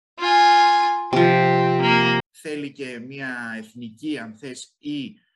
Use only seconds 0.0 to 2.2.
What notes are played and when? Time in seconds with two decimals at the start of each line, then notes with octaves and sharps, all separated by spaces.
0.19 F4 G#5
1.13 C3 F3 C4
1.81 A#3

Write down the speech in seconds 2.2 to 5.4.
θέλει και μια εθνική, αν θες, ή,